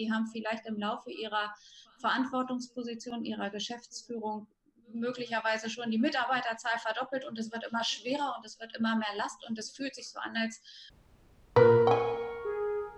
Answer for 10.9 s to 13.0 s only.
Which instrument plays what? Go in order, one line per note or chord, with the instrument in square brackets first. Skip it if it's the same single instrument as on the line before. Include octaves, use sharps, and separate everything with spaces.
[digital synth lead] A#2 [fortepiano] A#4 [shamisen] B4
[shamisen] G5 G#5 [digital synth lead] C#6
[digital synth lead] G#4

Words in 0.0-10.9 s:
Die haben vielleicht im Laufe ihrer Verantwortungsposition, ihrer Geschäftsführung möglicherweise schon die Mitarbeiterzahl verdoppelt und es wird immer schwerer und es wird immer mehr Last und es fühlt sich so an, als,